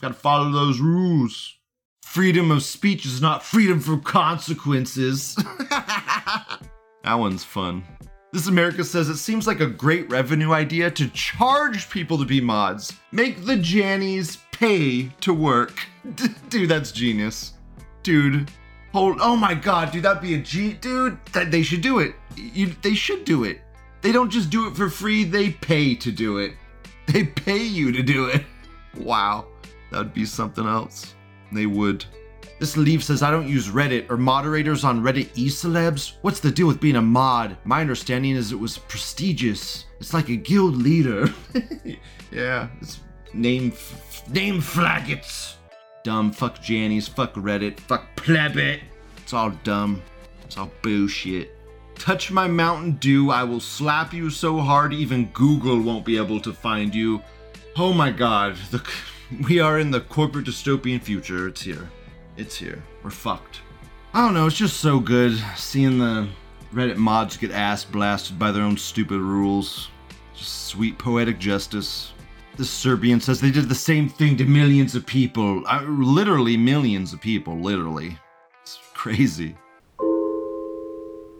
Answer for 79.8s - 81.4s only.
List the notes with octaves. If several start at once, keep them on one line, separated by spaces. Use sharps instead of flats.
E4 G#4 A4 C5 C6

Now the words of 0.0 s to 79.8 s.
Gotta follow those rules. Freedom of speech is not freedom from consequences. that one's fun. This America says it seems like a great revenue idea to charge people to be mods. Make the Jannies pay to work. dude, that's genius. Dude, hold. Oh my god, dude, that'd be a G. Dude, that they should do it. You, they should do it. They don't just do it for free. They pay to do it. They pay you to do it. Wow, that'd be something else. They would. This Leaf says, I don't use Reddit or moderators on Reddit e celebs. What's the deal with being a mod? My understanding is it was prestigious. It's like a guild leader. yeah, it's name f- name flaggets. Dumb. Fuck Jannies. Fuck Reddit. Fuck Plebbit. It's all dumb. It's all bullshit. Touch my Mountain Dew. I will slap you so hard even Google won't be able to find you. Oh my god. The, we are in the corporate dystopian future. It's here. It's here. We're fucked. I don't know. It's just so good seeing the Reddit mods get ass blasted by their own stupid rules. Just sweet poetic justice. The Serbian says they did the same thing to millions of people. Literally millions of people. Literally. It's crazy.